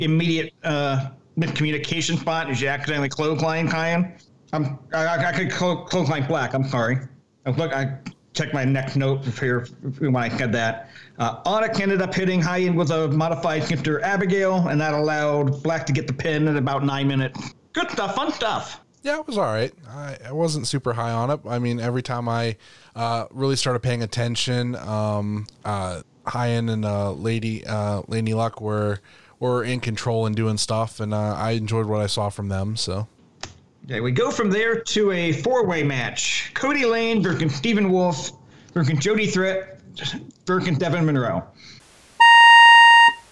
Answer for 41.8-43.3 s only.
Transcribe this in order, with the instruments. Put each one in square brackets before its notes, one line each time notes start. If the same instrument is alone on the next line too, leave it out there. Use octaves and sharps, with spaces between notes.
[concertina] A#5